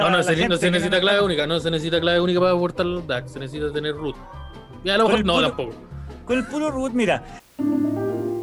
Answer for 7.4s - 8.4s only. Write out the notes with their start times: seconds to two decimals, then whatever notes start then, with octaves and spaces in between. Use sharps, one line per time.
7.59 A2 D4
7.72 D4
7.84 A2 D#4
7.96 G4
8.09 A#3 F4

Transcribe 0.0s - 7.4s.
no, no, la se, gente no se necesita clave única, no se necesita clave única para aportar el DAX, se necesita tener root. Y a lo mejor no, tampoco. Con el puro root, mira,